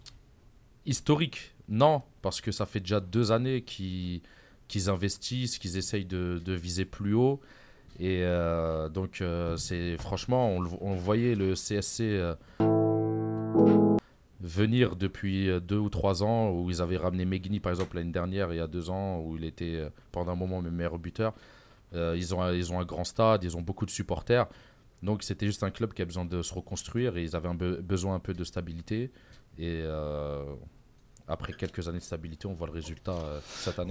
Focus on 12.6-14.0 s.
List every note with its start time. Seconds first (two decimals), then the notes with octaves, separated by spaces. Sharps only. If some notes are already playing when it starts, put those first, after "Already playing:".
Already playing: A2 E3 A3 E4
13.55 A2 E3 G#3 B3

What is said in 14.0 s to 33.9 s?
venir depuis deux ou trois ans, où ils avaient ramené Megni, par exemple, l'année dernière, il y a deux ans, où il était pendant un moment même meilleur buteur. Ils, ont, ils ont un grand stade, ils ont beaucoup de supporters. Donc, c'était juste un club qui a besoin de se reconstruire et ils avaient un be- besoin un peu de stabilité. Et euh, après quelques années de stabilité, on voit le résultat euh, cette année.